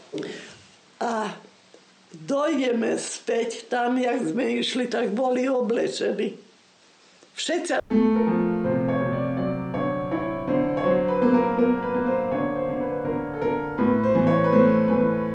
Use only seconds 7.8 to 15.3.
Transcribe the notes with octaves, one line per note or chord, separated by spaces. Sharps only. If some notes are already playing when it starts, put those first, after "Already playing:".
A3 A4
A#4
F3
C3 C5
C#5
C3
D5
F#3 D5
D3 C#5
E4 C#5
D3 C5
C#5
F#3 C5
B4
A#3
A#4
A#3 A#4
B4
A#3
C5
D3 C#5
C5
D3
B4
D3 A#4
A4
D3 A#4
A2 B4
C5
E3
C#5
B4
A3 C5
E3 B4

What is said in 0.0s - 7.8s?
A dojdeme späť tam, jak sme išli, tak boli oblečení. Všetci